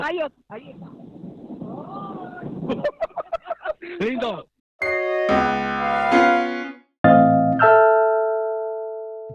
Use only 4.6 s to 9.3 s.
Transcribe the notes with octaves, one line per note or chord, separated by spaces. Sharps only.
F#4 C#5 D#5 C7
C#2 B3
D#2 B4 F5
B3 C#4 F4
A2 E3 C4 D#5 F5 A6
A4 E5 A5 E6 F6 G6